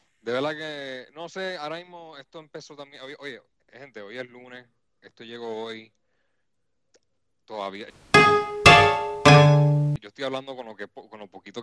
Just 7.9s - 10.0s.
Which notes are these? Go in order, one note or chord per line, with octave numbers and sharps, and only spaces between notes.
G#4
G#4 A4 C#5 D5 F5 A5
D3 D4 G#5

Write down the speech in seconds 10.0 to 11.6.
yo estoy hablando con lo que con lo poquito